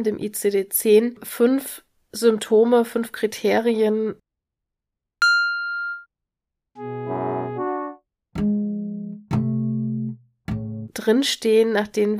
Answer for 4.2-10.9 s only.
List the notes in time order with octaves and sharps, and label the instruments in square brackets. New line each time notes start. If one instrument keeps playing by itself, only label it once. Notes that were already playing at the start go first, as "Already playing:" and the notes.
[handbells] F6
[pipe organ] B2 G#4
[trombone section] F#2 G#3 E4
D4 F#4
[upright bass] F3 G#3
C3 A3
A2 C#3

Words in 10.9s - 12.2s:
drinstehen, nach denen